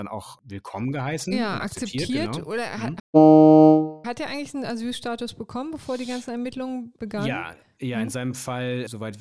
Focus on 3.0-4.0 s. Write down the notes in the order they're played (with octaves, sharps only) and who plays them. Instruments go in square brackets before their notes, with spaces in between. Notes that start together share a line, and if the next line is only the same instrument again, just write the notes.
[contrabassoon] D#3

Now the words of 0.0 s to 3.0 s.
dann auch willkommen geheißen. Ja, akzeptiert. akzeptiert genau. Oder mhm.